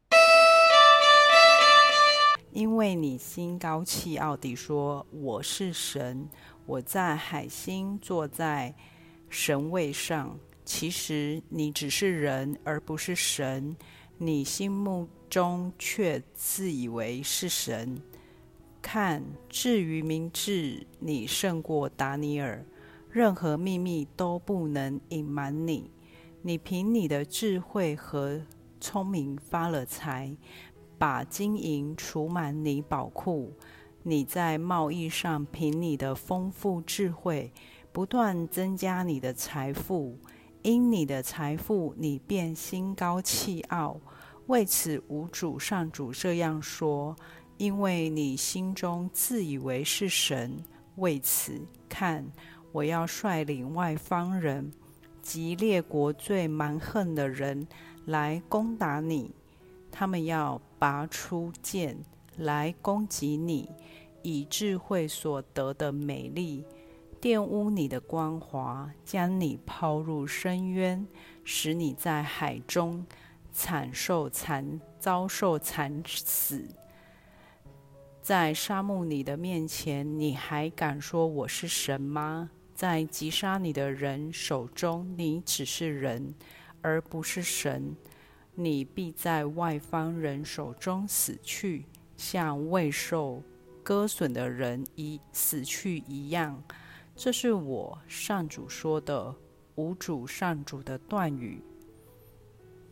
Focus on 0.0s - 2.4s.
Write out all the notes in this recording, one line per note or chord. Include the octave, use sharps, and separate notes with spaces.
E5
D5
D5
E5
D5
D5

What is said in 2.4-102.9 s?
因为你心高气傲地说我是神，我在海星坐在神位上。其实你只是人，而不是神。你心目中却自以为是神。看，至于明智，你胜过达尼尔，任何秘密都不能隐瞒你。你凭你的智慧和。聪明发了财，把金银储满你宝库。你在贸易上凭你的丰富智慧，不断增加你的财富。因你的财富，你便心高气傲。为此，无主上主这样说：因为你心中自以为是神。为此，看，我要率领外方人及列国最蛮横的人。来攻打你，他们要拔出剑来攻击你，以智慧所得的美丽玷污你的光华，将你抛入深渊，使你在海中惨受惨遭受惨死。在沙漠你的面前，你还敢说我是神吗？在击杀你的人手中，你只是人。而不是神，你必在外方人手中死去，像未受割损的人一死去一样。这是我上主说的，无主上主的断语。